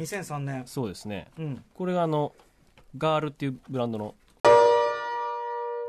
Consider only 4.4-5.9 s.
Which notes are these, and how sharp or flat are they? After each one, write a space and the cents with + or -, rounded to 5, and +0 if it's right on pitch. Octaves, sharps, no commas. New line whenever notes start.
A#4 +35 D5 +0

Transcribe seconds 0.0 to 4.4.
2003年。そうですね。うん。これがあのガールっていうブランドの